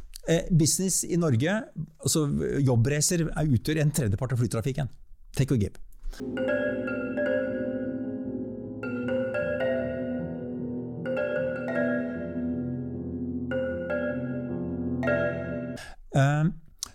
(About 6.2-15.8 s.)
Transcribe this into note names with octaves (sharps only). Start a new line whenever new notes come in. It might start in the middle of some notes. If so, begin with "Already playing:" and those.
Already playing: B1 G#3 C4
A2
C5
G#3 B4 D5
B1
C4 B4
A2
D5
G#3 C5
B1
C4
A2
G#3
B1
C4
A2
B2 B4
E1
C5
B3
B4 D5
E2
B2 C5 E5
E1
B3
E2
B2
E1
B3
E2
C5
B2 B4 D5
E1 C5
B3 B4
E5
E2 B4 D5
G#3
F2
B3
C3
G#3
F2
B3
C3
G#3 C5
F2
B3 B4 D5
C3
G#3
F2
B3
C3
E5
F3 B4 D5
E2
E2